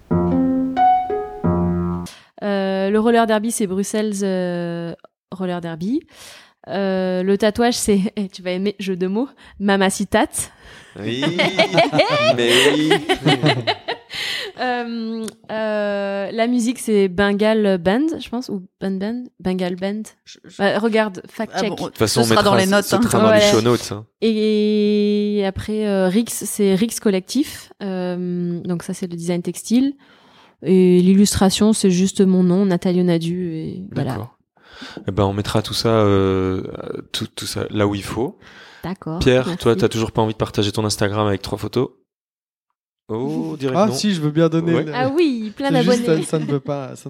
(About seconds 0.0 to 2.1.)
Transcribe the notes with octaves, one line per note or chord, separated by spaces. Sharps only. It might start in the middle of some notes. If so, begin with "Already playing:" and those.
F2
C4
F#5
G#4
F2